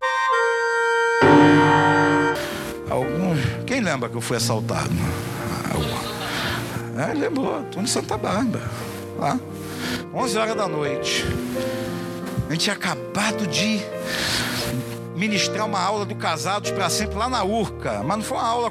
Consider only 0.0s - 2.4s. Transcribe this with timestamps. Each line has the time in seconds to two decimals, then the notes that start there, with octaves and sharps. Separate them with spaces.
0.02 C5 A#5 D6
0.32 A#4 G6
1.22 G#1 D3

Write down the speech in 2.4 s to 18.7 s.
Algum... Quem lembra que eu fui assaltado? É, lembrou, estou em Santa Bárbara. Lá. 11 horas da noite. A gente tinha acabado de ministrar uma aula do Casados para Sempre lá na Urca, mas não foi uma aula